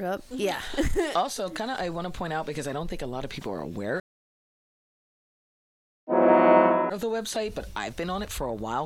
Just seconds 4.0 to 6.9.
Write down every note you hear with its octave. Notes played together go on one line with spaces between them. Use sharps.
G#2 F3 F#3 B3 D#4 E4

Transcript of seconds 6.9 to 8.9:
of the website, but I've been on it for a while